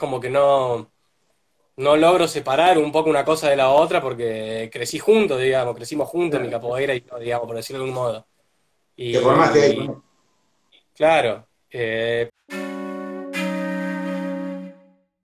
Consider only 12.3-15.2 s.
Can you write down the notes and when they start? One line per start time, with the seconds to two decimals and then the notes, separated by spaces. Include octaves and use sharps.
12.51 G3 C#4 F#4
13.34 F#3 D#4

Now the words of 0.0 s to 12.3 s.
como que no no logro separar un poco una cosa de la otra porque crecí juntos, digamos, crecimos juntos en mi capoeira y digamos, por decirlo de algún modo. Y, Te formaste ahí. claro, eh,